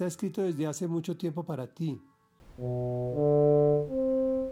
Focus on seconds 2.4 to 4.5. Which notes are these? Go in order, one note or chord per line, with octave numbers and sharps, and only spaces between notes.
B2
D3
C4